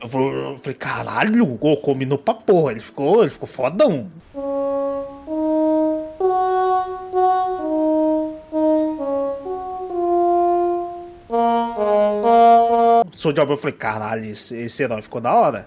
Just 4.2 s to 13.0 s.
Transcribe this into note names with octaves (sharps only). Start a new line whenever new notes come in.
C#4
D#4
F#4
F#4
D#4
D#4
C#4
F#4
F4
A#3
G#3
A#3
A#3